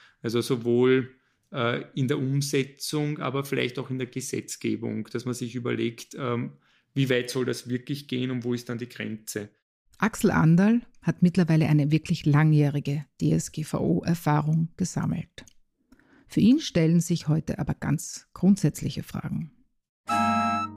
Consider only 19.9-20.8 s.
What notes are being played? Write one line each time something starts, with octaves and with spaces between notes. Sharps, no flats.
G2 A3 A#3 D#4 G#5 E6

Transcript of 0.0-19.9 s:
Also sowohl äh, in der Umsetzung, aber vielleicht auch in der Gesetzgebung, dass man sich überlegt, ähm, wie weit soll das wirklich gehen und wo ist dann die Grenze. Axel Anderl hat mittlerweile eine wirklich langjährige DSGVO-Erfahrung gesammelt. Für ihn stellen sich heute aber ganz grundsätzliche Fragen.